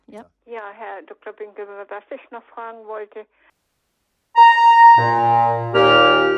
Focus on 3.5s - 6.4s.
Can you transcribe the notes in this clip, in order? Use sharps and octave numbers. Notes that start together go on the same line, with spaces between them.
A#5
A#2
D#2 A#2 G4 F6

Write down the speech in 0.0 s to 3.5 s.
ja. Ja, Herr Dr. Binkel, was ich noch fragen wollte,